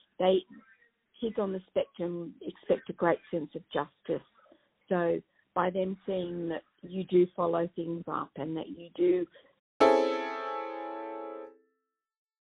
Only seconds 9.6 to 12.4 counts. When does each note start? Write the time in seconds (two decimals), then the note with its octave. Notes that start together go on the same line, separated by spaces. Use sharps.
9.80 C4 C#4 E4 G#4 A4